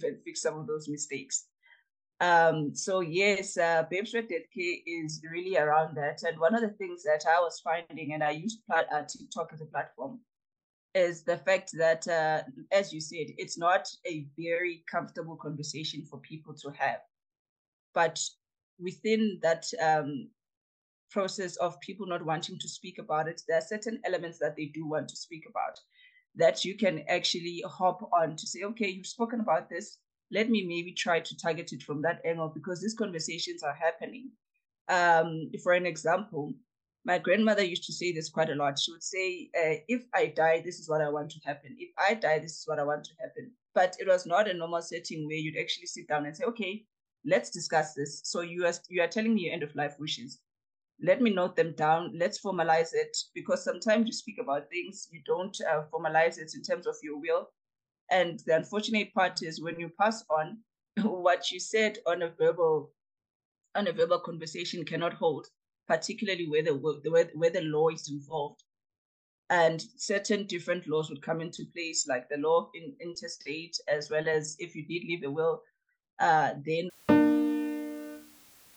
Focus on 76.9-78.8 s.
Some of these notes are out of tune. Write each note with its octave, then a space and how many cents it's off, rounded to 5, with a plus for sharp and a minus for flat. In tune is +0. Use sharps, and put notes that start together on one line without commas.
A#3 +0 D4 +30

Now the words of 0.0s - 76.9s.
and fix some of those mistakes. Um, so yes, uh, Babes Red Death Care is really around that. And one of the things that I was finding, and I used uh, TikTok as a platform, is the fact that, uh, as you said, it's not a very comfortable conversation for people to have. But within that um, process of people not wanting to speak about it, there are certain elements that they do want to speak about that you can actually hop on to say, okay, you've spoken about this. Let me maybe try to target it from that angle because these conversations are happening. Um, for an example, my grandmother used to say this quite a lot. She would say, uh, if I die, this is what I want to happen. If I die, this is what I want to happen. But it was not a normal setting where you'd actually sit down and say, okay, let's discuss this. So you are, you are telling me your end of life wishes. Let me note them down. Let's formalize it because sometimes you speak about things, you don't uh, formalize it in terms of your will. And the unfortunate part is when you pass on, what you said on a verbal on a verbal conversation cannot hold, particularly where the where, where the law is involved. And certain different laws would come into place, like the law in intestate, as well as if you did leave a will, uh, then